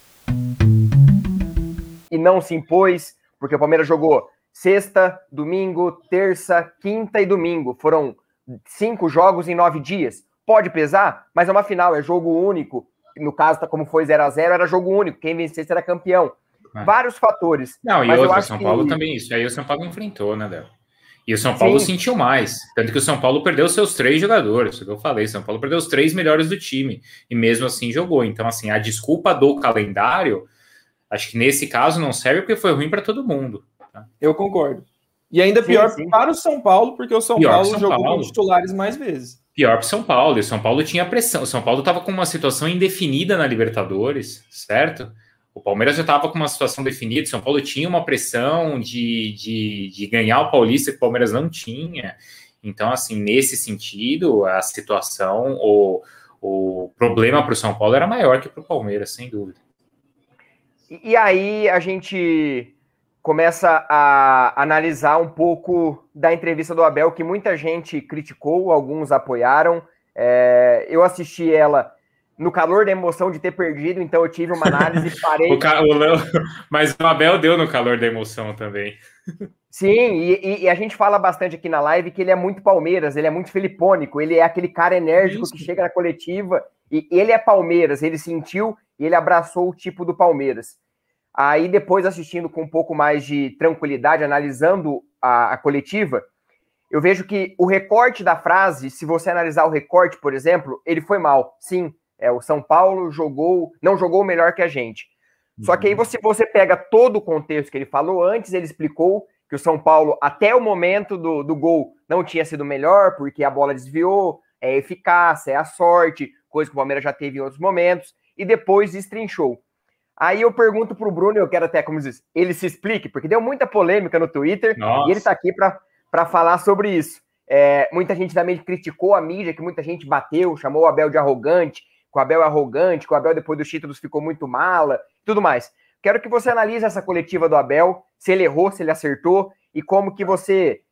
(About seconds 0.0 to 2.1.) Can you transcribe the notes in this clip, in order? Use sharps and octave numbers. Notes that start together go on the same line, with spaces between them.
B2
A2
C#3
G3
F#3
E3
E3
E3